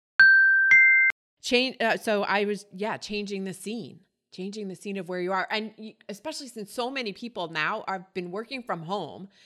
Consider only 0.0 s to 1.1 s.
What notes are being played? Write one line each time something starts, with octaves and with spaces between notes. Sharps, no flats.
G6
C7